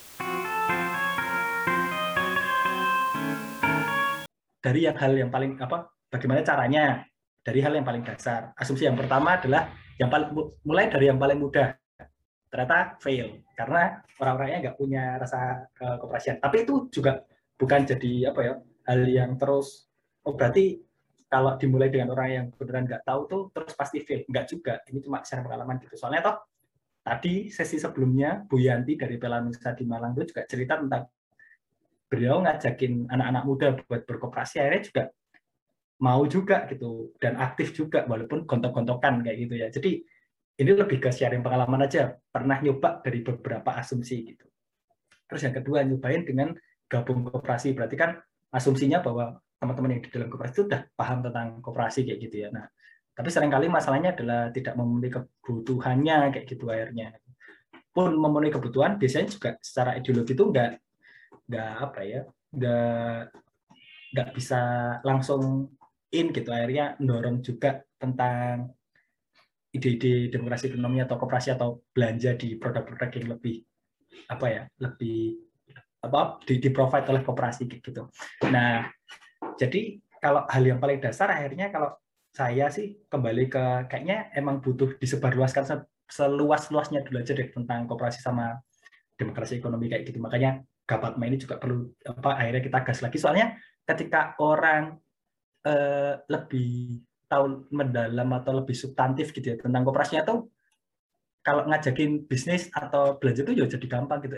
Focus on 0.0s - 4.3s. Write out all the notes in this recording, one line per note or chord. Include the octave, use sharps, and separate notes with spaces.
F3 C4 F#4
A4
F3 C4 C5
C#5
F3 C4 A#4
F3 C4 C5
D#5
F#3 C4 C#5
C#5
C5
F#3 C4 C5
D#3 A3 C#4
D#3 A3 C#4 A#4
C#5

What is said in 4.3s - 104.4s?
dari yang hal yang paling apa bagaimana caranya dari hal yang paling dasar. Asumsi yang pertama adalah yang paling mulai dari yang paling mudah. Ternyata fail karena orang-orangnya nggak punya rasa uh, keoperasian. Tapi itu juga bukan jadi apa ya hal yang terus oh berarti kalau dimulai dengan orang yang beneran nggak tahu tuh terus pasti fail. Nggak juga. Ini cuma share pengalaman gitu. Soalnya toh tadi sesi sebelumnya Bu Yanti dari Pelanusa di Malang itu juga cerita tentang beliau ngajakin anak-anak muda buat berkooperasi akhirnya juga mau juga gitu dan aktif juga walaupun gontok-gontokan kayak gitu ya. Jadi ini lebih ke sharing pengalaman aja. Pernah nyoba dari beberapa asumsi gitu. Terus yang kedua nyobain dengan gabung kooperasi berarti kan asumsinya bahwa teman-teman yang di dalam koperasi itu sudah paham tentang koperasi kayak gitu ya. Nah, tapi sering kali masalahnya adalah tidak memenuhi kebutuhannya kayak gitu akhirnya. pun memenuhi kebutuhan biasanya juga secara ideologi itu nggak nggak apa ya nggak nggak bisa langsung in gitu akhirnya mendorong juga tentang ide-ide demokrasi ekonomi atau kooperasi atau belanja di produk-produk yang lebih apa ya lebih apa di, di provide oleh kooperasi gitu. Nah, jadi kalau hal yang paling dasar akhirnya kalau saya sih kembali ke kayaknya emang butuh disebarluaskan seluas-luasnya dulu aja deh tentang kooperasi sama demokrasi ekonomi kayak gitu. Makanya Gapatma ini juga perlu apa akhirnya kita gas lagi soalnya ketika orang eh, lebih tahu mendalam atau lebih substantif gitu ya tentang kooperasinya tuh kalau ngajakin bisnis atau belanja itu ya jadi gampang gitu.